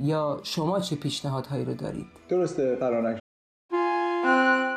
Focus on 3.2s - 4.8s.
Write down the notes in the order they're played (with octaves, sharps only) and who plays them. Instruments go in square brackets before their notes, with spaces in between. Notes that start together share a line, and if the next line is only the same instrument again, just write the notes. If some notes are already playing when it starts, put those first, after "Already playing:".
[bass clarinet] F4 [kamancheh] G#5
[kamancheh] C4 F#6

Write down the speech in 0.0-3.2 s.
یا شما چه پیشنهادهایی رو دارید؟ درسته فرانک